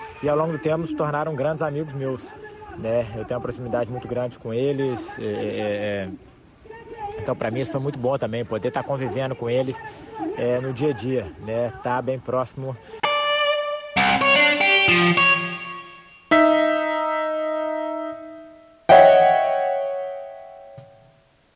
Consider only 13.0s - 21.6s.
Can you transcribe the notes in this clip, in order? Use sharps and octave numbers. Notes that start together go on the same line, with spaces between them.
D5
C2
C#5
D4
G4
F3
C#5
D#4 E5 B6
C#5 D#5 E5 F#5 G5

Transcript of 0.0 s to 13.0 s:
e ao longo do tempo se tornaram grandes amigos meus. Né? Eu tenho uma proximidade muito grande com eles, é, é, então para mim isso foi muito bom também, poder estar tá convivendo com eles é, no dia a dia, né? Tá bem próximo